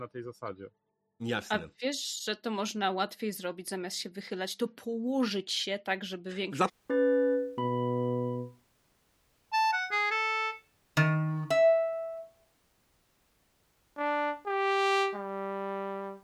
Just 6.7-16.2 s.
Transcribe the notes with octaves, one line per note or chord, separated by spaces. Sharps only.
C#4 B4 A6
B2 B5
A5
F#5
G#4
A4
D#3
E5
D4
G4
G3